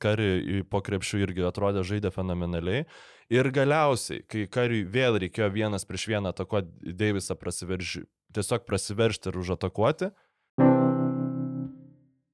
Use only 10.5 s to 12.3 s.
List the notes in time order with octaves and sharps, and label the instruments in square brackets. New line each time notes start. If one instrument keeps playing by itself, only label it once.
[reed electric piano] C3 E3 C4 D4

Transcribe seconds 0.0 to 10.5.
Kari po krepšių irgi atrodė žaidė fenomenaliai. Ir galiausiai, kai kariui vėl reikėjo vienas prieš vieną atakuoti Deivisą prasiverži, tiesiog prasiveršti ir užatakuoti,